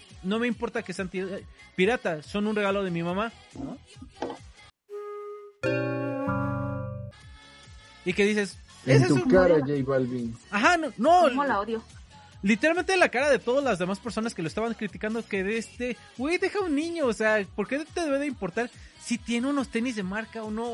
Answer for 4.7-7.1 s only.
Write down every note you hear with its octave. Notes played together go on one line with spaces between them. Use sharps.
G#4
B2 C#4 E4 G4 C5 D5 A6
G1 B2 G3 B5 D6 F6